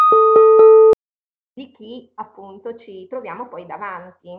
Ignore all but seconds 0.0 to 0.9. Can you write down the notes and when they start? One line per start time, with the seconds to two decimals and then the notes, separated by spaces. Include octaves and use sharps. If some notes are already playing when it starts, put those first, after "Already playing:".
Already playing: D#6
0.12 A4
0.36 A4
0.59 A4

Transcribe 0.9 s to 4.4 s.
di chi appunto ci troviamo poi davanti.